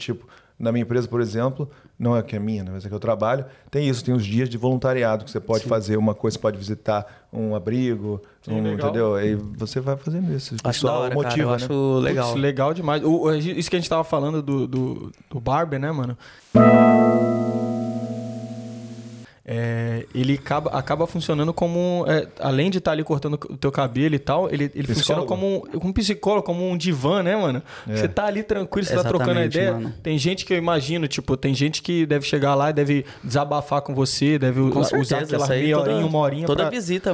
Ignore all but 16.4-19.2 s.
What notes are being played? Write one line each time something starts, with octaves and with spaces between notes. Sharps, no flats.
A#2 A3 B3 D#5 E5